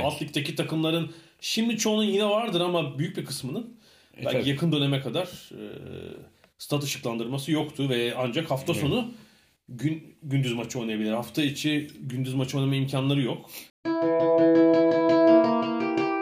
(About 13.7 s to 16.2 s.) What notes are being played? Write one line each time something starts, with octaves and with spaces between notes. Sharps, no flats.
E4
E3
E3
E3
E4
E4
E4
E4
A#3
A#3
A#3
G4
G4